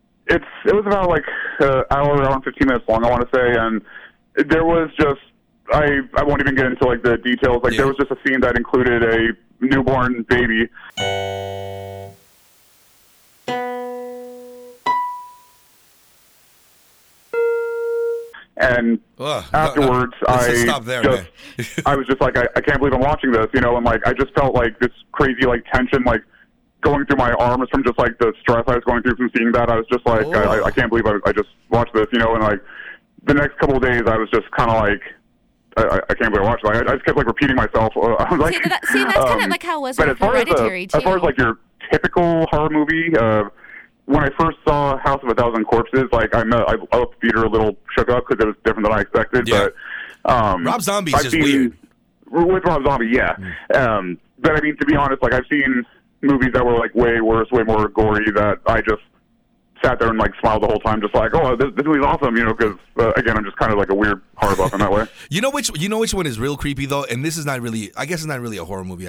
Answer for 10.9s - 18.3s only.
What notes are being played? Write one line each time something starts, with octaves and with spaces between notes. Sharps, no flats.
G2 F#5
B3
B5
A#4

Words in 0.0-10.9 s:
it's it was about like uh, hour, hour and fifteen minutes long, I want to say, and there was just. I I won't even get into like the details. Like Yeah. there was just a scene that included a newborn baby,